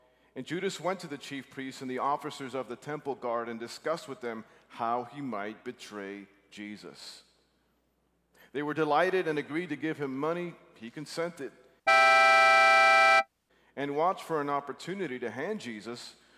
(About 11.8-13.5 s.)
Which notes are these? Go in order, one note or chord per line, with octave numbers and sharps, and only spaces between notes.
E5 G5